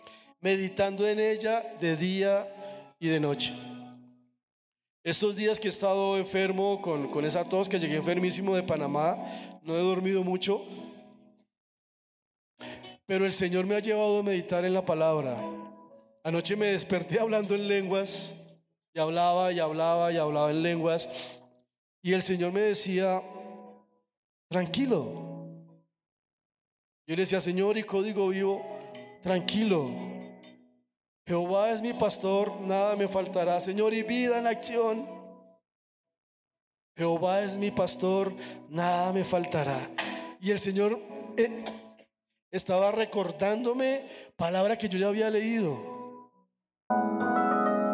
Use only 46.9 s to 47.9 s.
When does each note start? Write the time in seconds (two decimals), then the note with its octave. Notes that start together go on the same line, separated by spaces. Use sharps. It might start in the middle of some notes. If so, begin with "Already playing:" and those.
Already playing: A2 G#3 B3 F#5
47.20 F#2 C#3 G#3 B3 F#5
47.36 E5
47.51 D#5
47.66 D#5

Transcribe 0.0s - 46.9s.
meditando en ella de día y de noche. Estos días que he estado enfermo con, con esa tos, que llegué enfermísimo de Panamá, no he dormido mucho. pero el Señor me ha llevado a meditar en la palabra. Anoche me desperté hablando en lenguas y hablaba y hablaba y hablaba en lenguas y el Señor me decía, tranquilo. Yo le decía, Señor, y código vivo, tranquilo. Jehová es mi pastor, nada me faltará. Señor, y vida en acción. Jehová es mi pastor, nada me faltará. Y el Señor eh, estaba recordándome palabra que yo ya había leído.